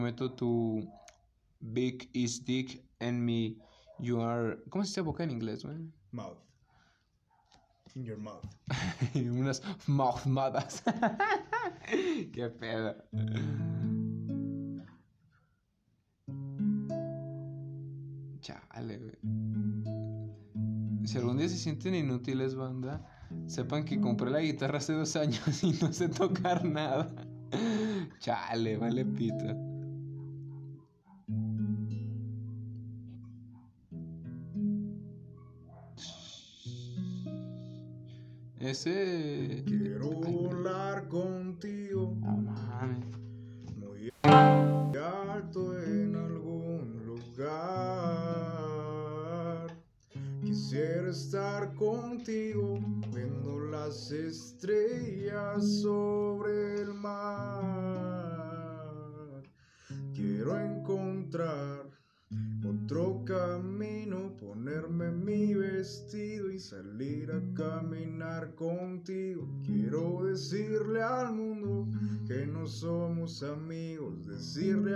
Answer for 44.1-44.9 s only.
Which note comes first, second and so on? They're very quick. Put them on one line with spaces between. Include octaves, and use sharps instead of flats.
D3 G3 C4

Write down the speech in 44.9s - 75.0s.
alto en algún lugar. Quisiera estar contigo viendo las estrellas sobre el mar. Quiero encontrar otro camino, ponerme mi vestido y salir a caminar contigo. Quiero decirle al mundo que no somos amigos, decirle